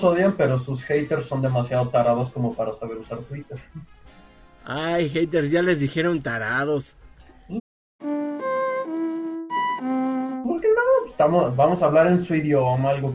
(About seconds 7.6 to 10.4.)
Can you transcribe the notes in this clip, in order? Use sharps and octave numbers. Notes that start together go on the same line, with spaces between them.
D4
C5
E4
B5
C4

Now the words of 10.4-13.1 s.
¿Por qué no? Estamos, vamos a hablar en su idioma, algo